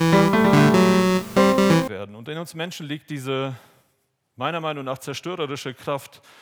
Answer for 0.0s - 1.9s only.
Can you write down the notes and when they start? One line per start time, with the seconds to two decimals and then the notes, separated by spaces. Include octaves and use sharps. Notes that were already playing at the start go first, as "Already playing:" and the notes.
Already playing: E3
0.12 G3
0.33 A3
0.44 G3
0.53 D3 A3
0.74 F#3
1.36 G3 C4
1.57 G3
1.70 E3